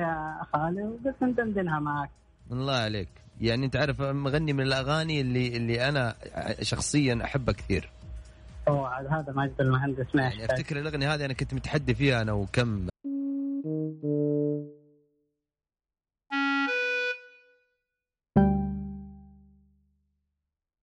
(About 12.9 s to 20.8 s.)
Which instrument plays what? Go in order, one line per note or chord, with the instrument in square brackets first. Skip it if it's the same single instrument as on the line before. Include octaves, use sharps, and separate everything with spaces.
[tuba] C#4
D#3
D3
[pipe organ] C#4
B4
[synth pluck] D2 G3 G5